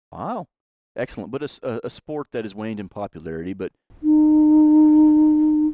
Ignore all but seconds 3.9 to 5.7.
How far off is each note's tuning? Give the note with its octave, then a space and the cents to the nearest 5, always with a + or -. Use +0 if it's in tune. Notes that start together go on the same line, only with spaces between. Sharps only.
D#4 -30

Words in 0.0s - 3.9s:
Wow. Excellent. But a sport that has waned in popularity, but